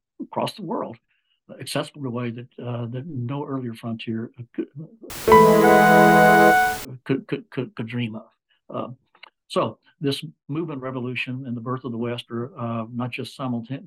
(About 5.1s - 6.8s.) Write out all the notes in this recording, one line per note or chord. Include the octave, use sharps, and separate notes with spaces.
E3 G#3 A3 B5
F#5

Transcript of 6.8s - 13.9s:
could could, could, dream of. Um, so this movement revolution and the birth of the West are uh, not just simultaneous,